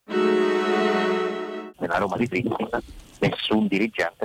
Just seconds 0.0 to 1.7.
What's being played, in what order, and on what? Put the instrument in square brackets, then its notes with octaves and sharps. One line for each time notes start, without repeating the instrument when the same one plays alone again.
[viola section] F#3 G#3 A3 D#4 F#4 E5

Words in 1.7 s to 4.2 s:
nella Roma di Friedkin nessun dirigente